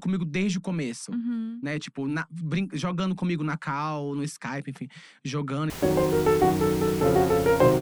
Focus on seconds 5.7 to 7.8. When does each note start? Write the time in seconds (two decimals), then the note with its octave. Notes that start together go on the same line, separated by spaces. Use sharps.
5.82 F2 D#3 F#3 C#5
5.97 C5
6.12 A#4
6.26 A4
6.41 F#2 D#3 F#3 F#4
6.61 A4
6.81 A4
7.01 F2 C#3 F3 A4
7.16 F#4
7.30 A4
7.46 A#4
7.60 C3 D#3 F#3 C5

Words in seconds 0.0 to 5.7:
comigo desde o começo Uhum. né? Tipo, na- brin- jogando comigo na Cal, no Skype, enfim, jogando